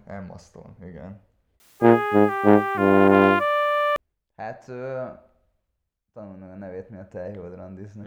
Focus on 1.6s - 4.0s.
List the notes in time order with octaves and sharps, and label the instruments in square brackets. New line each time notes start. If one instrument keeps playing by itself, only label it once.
[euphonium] A#2 [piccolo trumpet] G#4
[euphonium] G#2
[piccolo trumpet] G4
[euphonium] G#2
[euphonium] G2 [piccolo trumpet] F4
[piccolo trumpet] F4
D5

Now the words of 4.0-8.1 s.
Hát Tanulni a nevét, miatt eljól randizni.